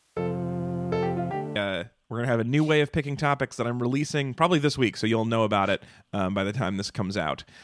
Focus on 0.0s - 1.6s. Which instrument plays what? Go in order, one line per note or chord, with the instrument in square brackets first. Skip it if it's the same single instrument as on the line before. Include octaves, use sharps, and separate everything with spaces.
[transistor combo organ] F2 C3 F3 [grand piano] A4
[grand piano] A4
G4
F4
[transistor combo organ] D3 A3 [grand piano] G4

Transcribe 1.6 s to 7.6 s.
Uh, we're going to have a new way of picking topics that I'm releasing probably this week, so you'll know about it um, by the time this comes out.